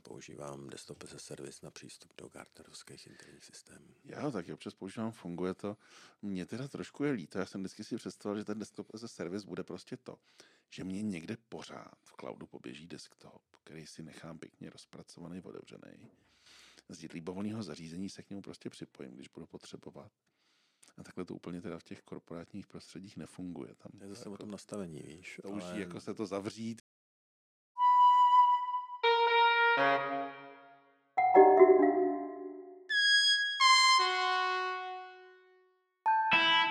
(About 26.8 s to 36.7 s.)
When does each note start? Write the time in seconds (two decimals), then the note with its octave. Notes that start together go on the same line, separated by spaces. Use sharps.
27.77 B5
29.04 A#4
29.26 A#4
29.78 C#3
31.17 F5 F#5
31.34 D#4 G4 D5 D#5 F#5 A#5
31.57 F#4 E5
31.79 D4 F5
32.91 G#6
33.61 C6
34.00 F#4
36.06 A5 G6
36.33 E4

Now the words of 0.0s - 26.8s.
používám desktop as a service na přístup do Gartnerovských interních systémů. Já taky občas používám, funguje to. Mně teda trošku je líto, já jsem vždycky si představoval, že ten desktop as a service bude prostě to, že mě někde pořád v cloudu poběží desktop, který si nechám pěkně rozpracovaný, otevřený. Z libovolného zařízení se k němu prostě připojím, když budu potřebovat. A takhle to úplně teda v těch korporátních prostředích nefunguje. Tam je zase jako, o tom nastavení, víš. Touží ale... jako se to zavřít,